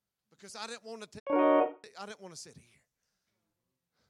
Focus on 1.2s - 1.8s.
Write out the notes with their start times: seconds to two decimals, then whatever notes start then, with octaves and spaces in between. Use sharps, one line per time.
1.27 C#5
1.30 D4
1.33 A#4
1.36 F#4
1.39 D#5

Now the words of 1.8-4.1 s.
T- I didn't want to sit here.